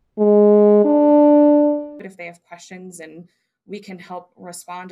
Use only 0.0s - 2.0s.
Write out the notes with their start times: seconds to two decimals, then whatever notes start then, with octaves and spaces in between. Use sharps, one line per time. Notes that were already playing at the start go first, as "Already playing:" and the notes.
0.19 G#3
0.85 D4